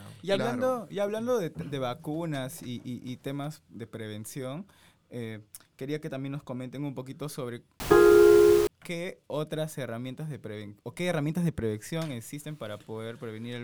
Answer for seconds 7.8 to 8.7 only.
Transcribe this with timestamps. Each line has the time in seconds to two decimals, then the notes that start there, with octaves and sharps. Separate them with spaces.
7.90 F4 G#4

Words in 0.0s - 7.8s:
Y hablando, y hablando de, vacunas y, y, temas de prevención, eh, quería que también nos comenten un poquito sobre